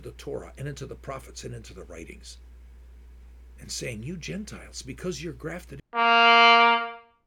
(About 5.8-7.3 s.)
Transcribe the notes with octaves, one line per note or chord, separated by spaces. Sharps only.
A#3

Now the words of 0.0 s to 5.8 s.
the Torah and into the prophets and into the writings and saying, You Gentiles, because you're grafted